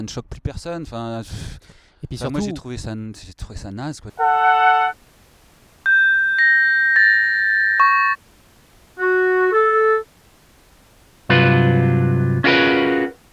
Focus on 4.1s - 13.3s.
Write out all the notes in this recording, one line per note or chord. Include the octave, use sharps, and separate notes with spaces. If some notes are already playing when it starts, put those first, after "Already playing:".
A4 F#5
G6
A#6
A6
C#6
F#4
A4
G2 C3 F#3 F4 B4
C#4 F4 F#4 G#4 A#4 B4